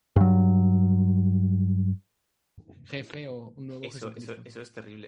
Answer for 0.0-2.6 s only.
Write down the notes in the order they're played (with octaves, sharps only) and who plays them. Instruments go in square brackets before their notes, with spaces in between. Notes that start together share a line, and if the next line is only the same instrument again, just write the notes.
[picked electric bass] G2 F#3